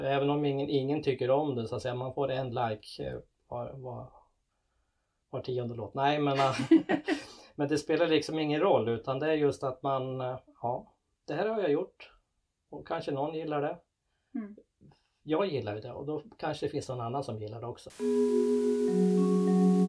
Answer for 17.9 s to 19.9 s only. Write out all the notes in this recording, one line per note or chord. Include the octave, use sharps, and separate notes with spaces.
B3 G#4
F#4
F#4
F#3
C#4
F#3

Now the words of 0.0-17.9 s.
Även om ingen, ingen tycker om det så att säga. Man får en like eh, var, var, var tionde låt. Nej, men, eh, men det spelar liksom ingen roll utan det är just att man, eh, ja, det här har jag gjort. Och kanske någon gillar det. Mm. Jag gillar ju det och då kanske det finns någon annan som gillar det också.